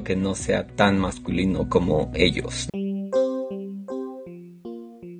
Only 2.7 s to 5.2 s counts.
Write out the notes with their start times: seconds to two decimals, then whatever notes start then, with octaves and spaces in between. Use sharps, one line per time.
2.74 G3
3.13 C4 G4 C5
3.51 G3
3.88 C4 G4 C5
4.26 F3
4.65 A#3 F4
5.03 F3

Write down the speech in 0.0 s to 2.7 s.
que no sea tan masculino como ellos,